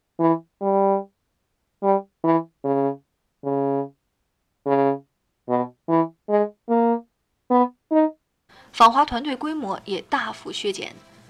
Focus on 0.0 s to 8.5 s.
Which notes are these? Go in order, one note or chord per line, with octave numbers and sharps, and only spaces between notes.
E3
G3
G3
E3
C#3
C#3
C#3
B2
E3
G#3
A#3
B3
D#4